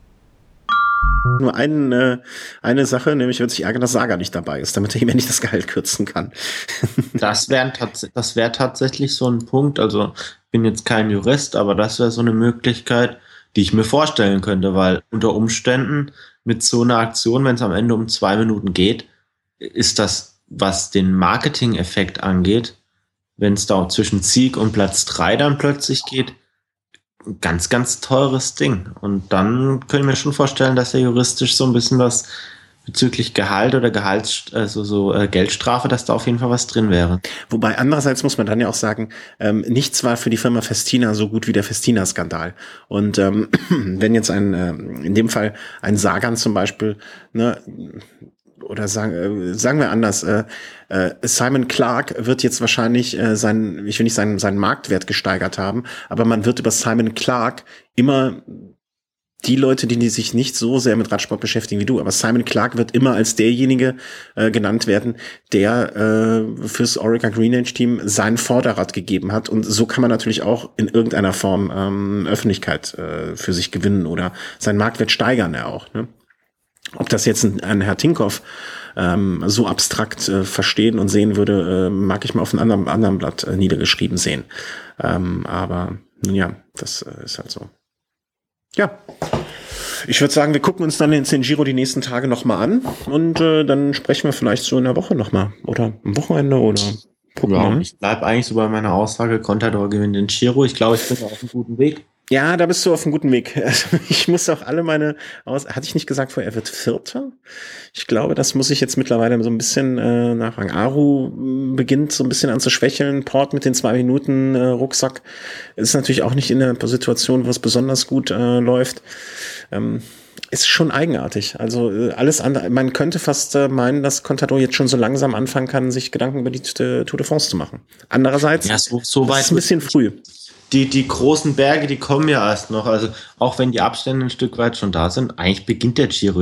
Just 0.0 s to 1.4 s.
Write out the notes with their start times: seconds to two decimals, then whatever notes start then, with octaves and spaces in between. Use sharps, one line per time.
0.69 D6 F6
1.02 F1
1.25 B2